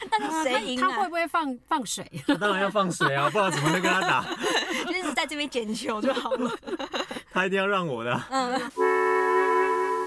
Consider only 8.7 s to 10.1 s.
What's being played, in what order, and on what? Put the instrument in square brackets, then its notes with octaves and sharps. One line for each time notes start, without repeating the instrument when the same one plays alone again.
[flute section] C#4 F#4 A4 B5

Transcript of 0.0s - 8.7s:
那谁赢啊？他会不会放放水？他 当然要放水啊，不知道怎么能跟他打，就是在这边捡球就好了。他一定要让我的啊，嗯。